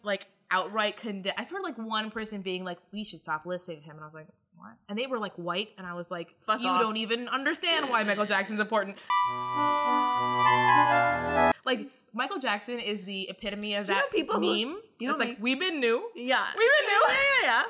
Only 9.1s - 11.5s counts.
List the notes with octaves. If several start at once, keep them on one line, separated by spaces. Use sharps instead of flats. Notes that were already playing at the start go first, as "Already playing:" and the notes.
Already playing: B5 D6
B2
D4
B3
B2
D6
B2 A5 C6
G#5 B5
D4
F5 A5
E2
A5
B3 E5 G#5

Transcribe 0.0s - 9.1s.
like outright condemn. I've heard like one person being like, we should stop listening to him, and I was like. And they were like white, and I was like, Fuck "You off. don't even understand why Michael Jackson's important."